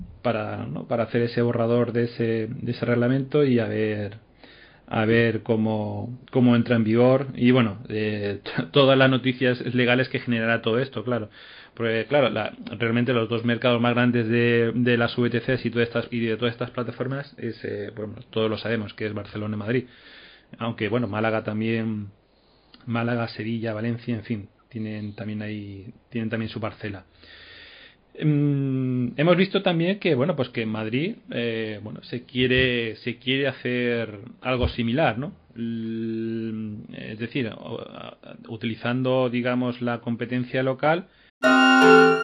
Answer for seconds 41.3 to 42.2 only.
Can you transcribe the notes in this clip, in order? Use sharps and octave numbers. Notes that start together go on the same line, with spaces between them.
C4 F#4 D#5 F6
E3 G4 A4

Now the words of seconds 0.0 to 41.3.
para, ¿no? para hacer ese borrador de ese, de ese reglamento y a ver a ver cómo, cómo entra en vigor y bueno, eh, todas las noticias legales que generará todo esto, claro. Porque claro, la, realmente los dos mercados más grandes de, las VTCs y, todas estas, y de todas estas plataformas, es, eh, bueno, todos lo sabemos, que es Barcelona y Madrid. Aunque bueno, Málaga también, Málaga, Sevilla, Valencia, en fin, tienen también ahí tienen también su parcela mm, hemos visto también que bueno pues que en Madrid eh, bueno se quiere se quiere hacer algo similar no es decir utilizando digamos la competencia local